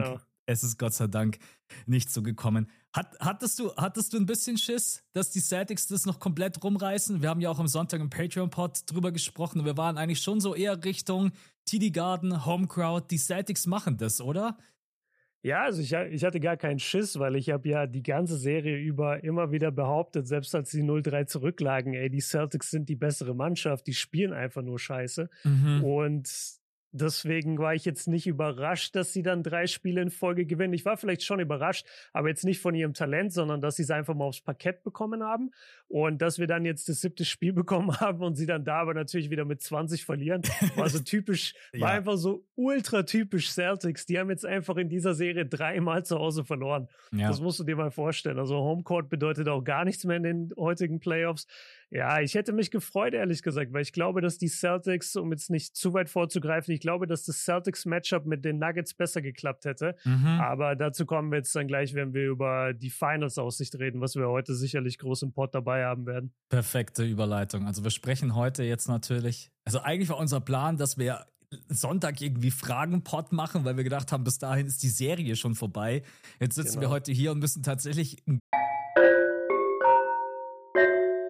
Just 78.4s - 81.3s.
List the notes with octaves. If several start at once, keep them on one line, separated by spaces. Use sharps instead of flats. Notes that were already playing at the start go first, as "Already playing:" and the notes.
F5 G#5
F4 C5 D5
G4
C5 A#5
F#4 C#5 E5